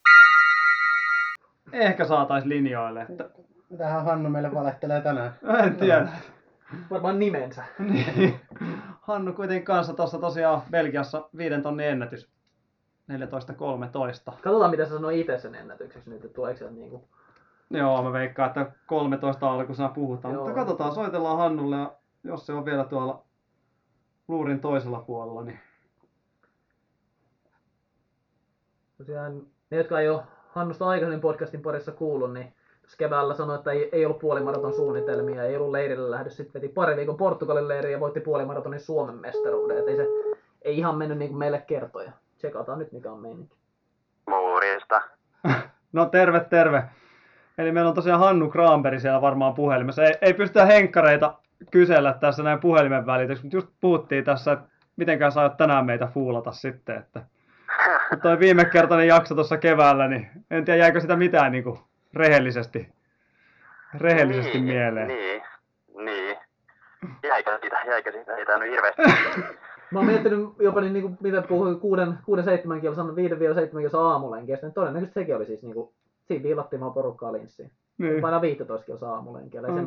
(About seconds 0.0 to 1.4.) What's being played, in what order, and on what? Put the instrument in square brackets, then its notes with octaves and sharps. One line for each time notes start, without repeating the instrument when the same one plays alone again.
[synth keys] D#6 F6 A#6 B6 C#7